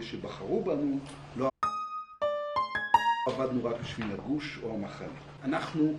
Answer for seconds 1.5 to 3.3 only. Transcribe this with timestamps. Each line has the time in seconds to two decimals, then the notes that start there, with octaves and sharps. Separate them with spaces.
1.63 D#6
2.22 D5
2.56 C6
2.75 G#6
2.94 A#5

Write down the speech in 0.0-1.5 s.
שבחרו בנו, לא